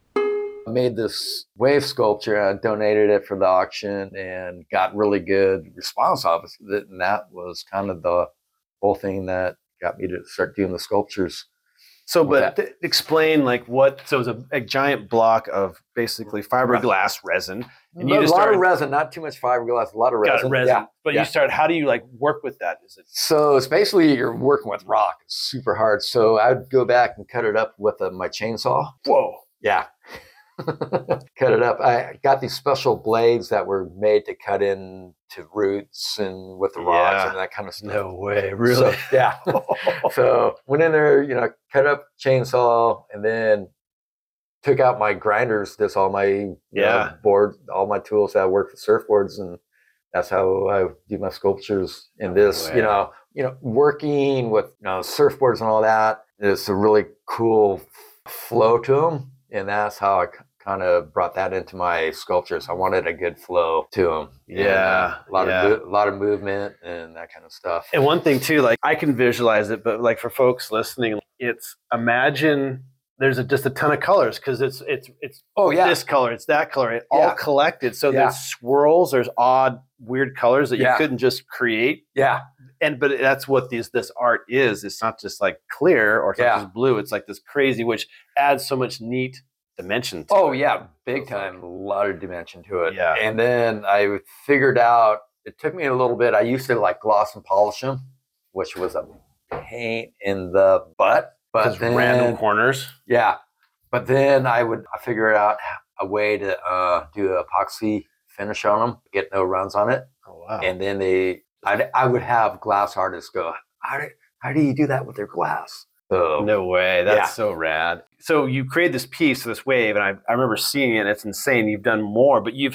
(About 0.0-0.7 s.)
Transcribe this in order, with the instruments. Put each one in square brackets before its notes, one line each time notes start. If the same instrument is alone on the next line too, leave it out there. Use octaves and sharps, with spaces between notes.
[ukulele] G#4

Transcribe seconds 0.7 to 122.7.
made this wave sculpture. I donated it for the auction and got really good response off it. And that was kind of the whole thing that got me to start doing the sculptures. So, but th- explain like what? So it was a, a giant block of basically fiberglass resin. And you a lot started- of resin, not too much fiberglass, a lot of Got resin. it, resin. Yeah. But yeah. you started. How do you like work with that? Is it? So it's basically you're working with rock. It's super hard. So I'd go back and cut it up with uh my chainsaw. Whoa. Yeah. cut it up. I got these special blades that were made to cut into roots and with the rods Yeah. and that kind of stuff. No way. So, yeah. so went in there, you know, cut up chainsaw and then took out my grinders, just all my you know, Yeah. board, all my tools that I work with surfboards and that's how I do my sculptures in this, way. you know, you know, working with you know surfboards and all that. It's a really cool flow to them, and that's how I kind of brought that into my sculptures. I wanted a good flow to them. Um, yeah, a lot yeah. of a lot of movement and that kind of stuff. And one thing too, like I can visualize it, but like for folks listening, it's imagine there's a, just a ton of colors because it's it's it's Oh yeah, this color, it's that color, it all collected. So Yeah. there's swirls, there's odd, weird colors that you Yeah. couldn't just create. yeah, And but that's what these this art is. It's not just like clear or it's Yeah. not just blue. It's like this crazy, which adds so much neat dimension. To Oh it. yeah, big like- time. A lot of dimension to it. Yeah. And then I figured out it took me a little bit. I used to like gloss and polish them, which was a pain in the butt. But then, random corners. yeah. But then I would I figure out a way to uh, do an epoxy finish on them, get no runs on it, Oh wow. and then they I I would have glass artists go, how do how do you do that with their glass? So No way. That's Yeah. so rad. So you create this piece, this wave, and I, I remember seeing it. It's insane. You've done more, but you've